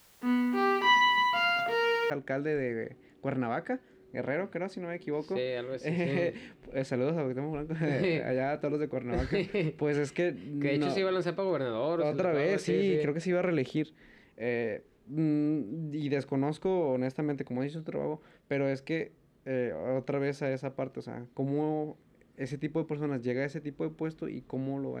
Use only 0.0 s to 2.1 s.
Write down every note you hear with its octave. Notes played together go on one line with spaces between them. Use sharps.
B3
G4
B5
F5
A#4